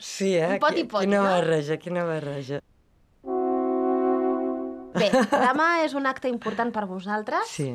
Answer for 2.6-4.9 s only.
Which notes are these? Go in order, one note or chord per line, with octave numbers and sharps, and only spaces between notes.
C4 E4 F#4